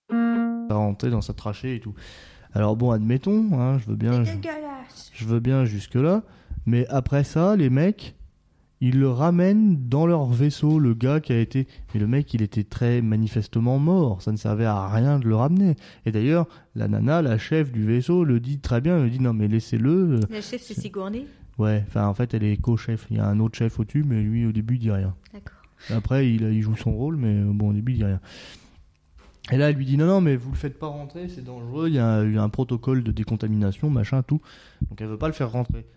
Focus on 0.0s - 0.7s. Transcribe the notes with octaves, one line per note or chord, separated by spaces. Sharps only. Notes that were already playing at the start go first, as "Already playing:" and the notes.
A#3